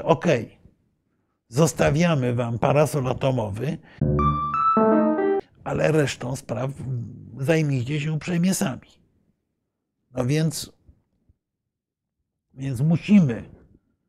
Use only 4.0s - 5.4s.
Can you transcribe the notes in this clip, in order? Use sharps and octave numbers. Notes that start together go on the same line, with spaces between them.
D2
D6
E6
A3
D#4
G4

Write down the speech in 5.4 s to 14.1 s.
ale resztą spraw zajmijcie się uprzejmie sami. No więc więc musimy